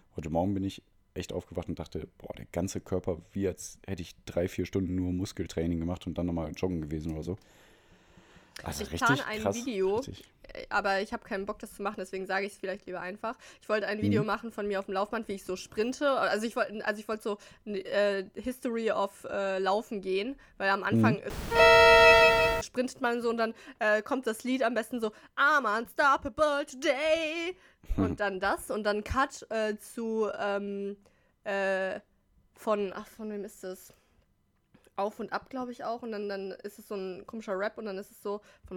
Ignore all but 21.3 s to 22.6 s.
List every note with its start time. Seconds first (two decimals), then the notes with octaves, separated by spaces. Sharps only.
21.53 A#4 E5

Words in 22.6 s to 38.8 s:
sprintet man so und dann äh, kommt das Lied am besten so I'm unstoppable today und dann das und dann Cut äh, zu ähm, äh, von ach von wem ist das? Auf und ab, glaube ich auch. Und dann, dann ist es so ein komischer Rap und dann ist es so, von